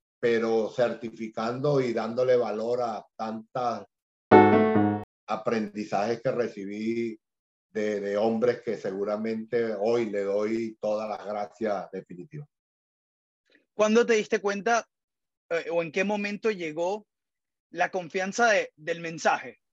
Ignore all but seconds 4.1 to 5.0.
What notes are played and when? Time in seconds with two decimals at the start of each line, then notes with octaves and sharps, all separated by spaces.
4.31 G#2 F#4 A4
4.52 A3
4.75 G#2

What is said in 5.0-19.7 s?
aprendizajes que recibí de, de hombres que seguramente hoy le doy todas las gracias definitivas. ¿Cuándo te diste cuenta eh, o en qué momento llegó la confianza de, del mensaje?